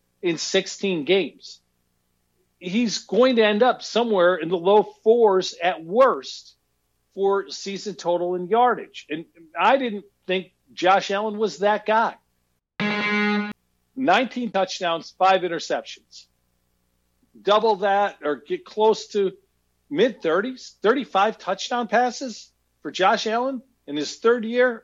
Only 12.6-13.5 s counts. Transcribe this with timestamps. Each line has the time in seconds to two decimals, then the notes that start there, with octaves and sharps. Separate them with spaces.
12.81 G#3
12.91 G#3
13.01 G#3